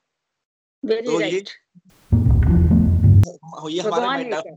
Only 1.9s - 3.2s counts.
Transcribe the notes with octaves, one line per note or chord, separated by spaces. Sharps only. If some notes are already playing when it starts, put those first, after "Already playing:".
F2 A2 A#3
D#1 C2 C3
F1 E2 E3 F3
F3 A3 B3
F2
D2 G2 C#3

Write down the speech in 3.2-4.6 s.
ये हमारे